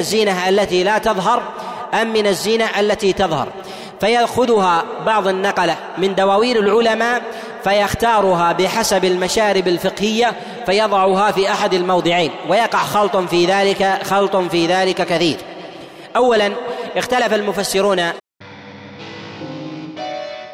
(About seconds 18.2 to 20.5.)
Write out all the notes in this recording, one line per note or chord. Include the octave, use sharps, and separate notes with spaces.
C#2 G2
E3 A3
D3 D#3 C4
A3 F#4 D5 D#5 F#5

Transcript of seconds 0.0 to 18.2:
الزينة التي لا تظهر أم من الزينة التي تظهر؟ فيأخذها بعض النقلة من دواوين العلماء فيختارها بحسب المشارب الفقهية فيضعها في أحد الموضعين ويقع خلط في ذلك خلط في ذلك كثير. اولا اختلف المفسرون